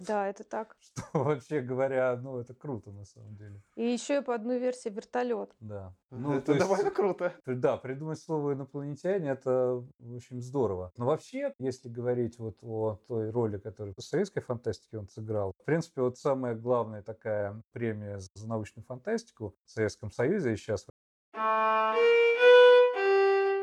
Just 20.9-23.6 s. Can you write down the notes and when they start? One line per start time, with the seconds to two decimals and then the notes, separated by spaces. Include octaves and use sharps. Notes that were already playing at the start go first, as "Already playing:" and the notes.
21.35 A3
21.94 A#4
22.37 B4
22.95 G4